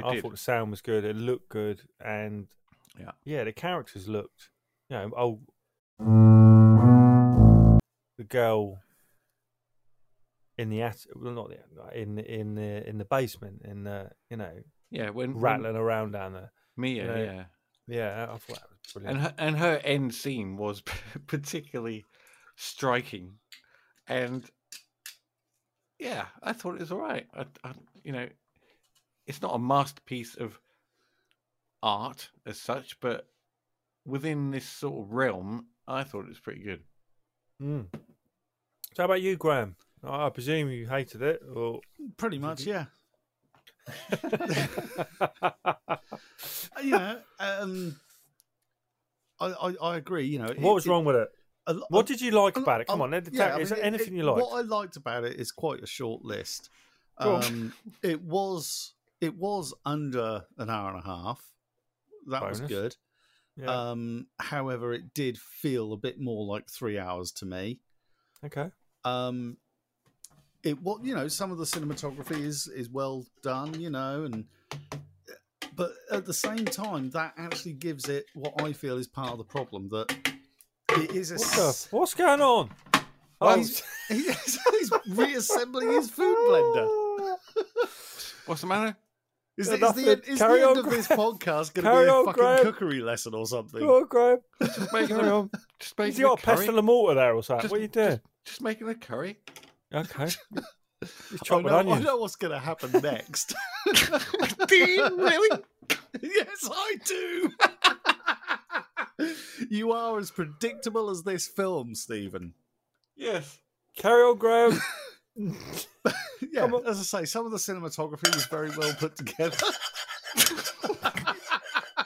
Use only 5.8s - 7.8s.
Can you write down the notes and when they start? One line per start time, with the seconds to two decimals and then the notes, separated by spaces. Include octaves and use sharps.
6.03 A2
6.80 B2
7.35 A1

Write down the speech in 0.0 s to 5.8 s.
It I did. thought the sound was good. It looked good, and Yeah. yeah, the characters looked. You know, oh,